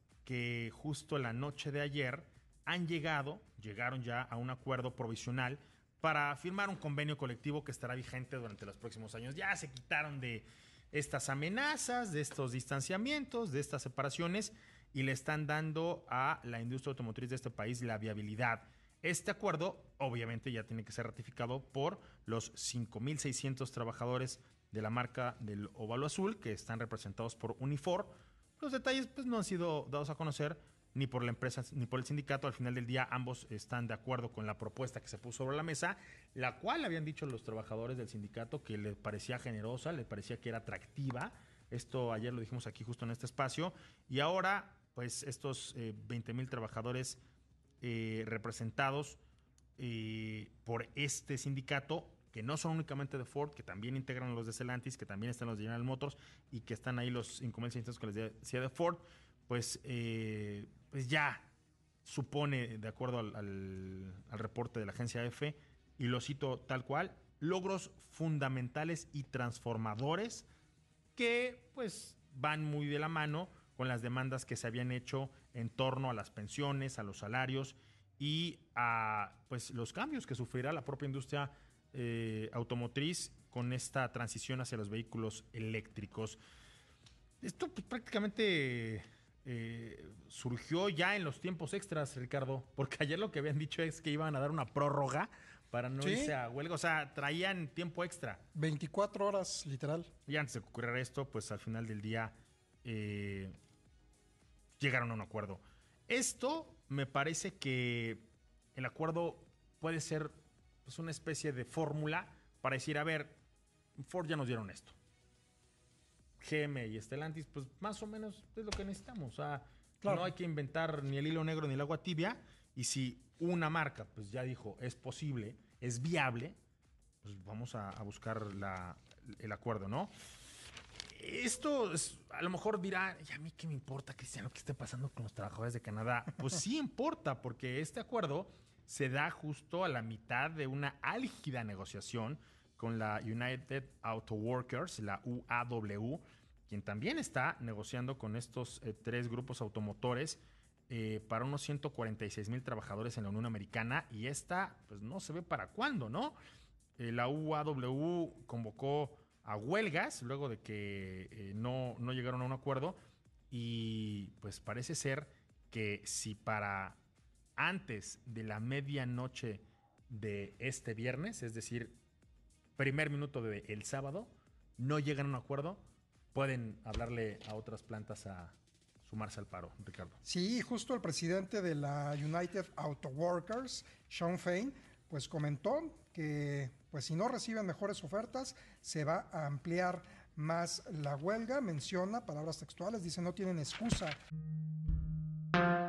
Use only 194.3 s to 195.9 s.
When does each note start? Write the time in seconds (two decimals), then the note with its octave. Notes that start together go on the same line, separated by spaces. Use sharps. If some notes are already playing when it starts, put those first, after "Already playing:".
Already playing: D#3
194.88 D#3
195.54 F3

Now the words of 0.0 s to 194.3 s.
que justo la noche de ayer han llegado, llegaron ya a un acuerdo provisional para firmar un convenio colectivo que estará vigente durante los próximos años. Ya se quitaron de estas amenazas, de estos distanciamientos, de estas separaciones y le están dando a la industria automotriz de este país la viabilidad. Este acuerdo obviamente ya tiene que ser ratificado por los 5.600 trabajadores de la marca del óvalo azul que están representados por Unifor. Los detalles pues, no han sido dados a conocer ni por la empresa ni por el sindicato. Al final del día ambos están de acuerdo con la propuesta que se puso sobre la mesa, la cual habían dicho los trabajadores del sindicato que les parecía generosa, les parecía que era atractiva. Esto ayer lo dijimos aquí justo en este espacio. Y ahora pues estos eh, 20 mil trabajadores eh, representados eh, por este sindicato, que no son únicamente de Ford, que también integran los de Stellantis, que también están los de General Motors y que están ahí los 5.600 que les decía de Ford, pues, eh, pues ya supone, de acuerdo al, reporte de la agencia F, y lo cito tal cual, logros fundamentales y transformadores que pues van muy de la mano con las demandas que se habían hecho en torno a las pensiones, a los salarios y a pues los cambios que sufrirá la propia industria eh, automotriz con esta transición hacia los vehículos eléctricos. Esto pues, prácticamente eh, surgió ya en los tiempos extras, Ricardo, porque ayer lo que habían dicho es que iban a dar una prórroga para no Sí. irse a huelga, o sea, traían tiempo extra. 24 horas, literal. Y antes de que ocurriera esto, pues al final del día eh, llegaron a un acuerdo. Esto me parece que el acuerdo puede ser pues, una especie de fórmula para decir, a ver, Ford ya nos dieron esto. GM y Stellantis, pues más o menos es lo que necesitamos. O sea, Claro. No hay que inventar ni el hilo negro ni el agua tibia. Y si una marca, pues ya dijo, es posible, es viable, pues vamos a, a buscar la- el acuerdo, ¿no? Esto es- a lo mejor dirá, ¿y a mí qué me importa, Cristiano, qué esté pasando con los trabajadores de Canadá? Pues sí importa, porque este acuerdo se da justo a la mitad de una álgida negociación con la United Auto Workers, la UAW, quien también está negociando con estos eh, tres grupos automotores eh, para unos 146 mil trabajadores en la Unión Americana y esta, pues no se ve para cuándo, ¿no? Eh, la UAW convocó a huelgas luego de que no, no llegaron a un acuerdo y pues parece ser que si para antes de la medianoche de este viernes, es decir, primer minuto del el sábado, no llegan a un acuerdo, pueden hablarle a otras plantas a sumarse al paro, Ricardo. Sí, justo el presidente de la United Auto Workers, Sean Fain, pues comentó que pues si no reciben mejores ofertas, se va a ampliar más la huelga. Menciona palabras textuales, dice no tienen excusa